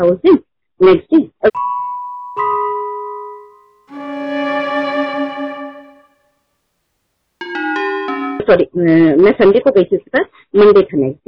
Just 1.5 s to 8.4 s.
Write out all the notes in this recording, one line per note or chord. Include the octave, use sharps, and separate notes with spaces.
B5 C#6
G#4 B5 C6 D#6 B6
C#4 D5
F4
D#4
G4
C#4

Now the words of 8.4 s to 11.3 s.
सॉरी मैं संडे को गई थी उसके मंडे था नेक्स्ट